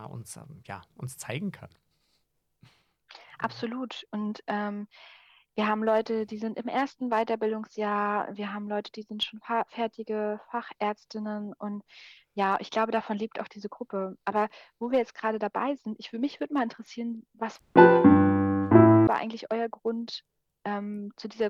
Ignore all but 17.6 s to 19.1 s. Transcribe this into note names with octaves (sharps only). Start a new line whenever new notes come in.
F3 G4 B4 A5
G2
A2 E4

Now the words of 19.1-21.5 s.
war eigentlich euer Grund, ähm, zu dieser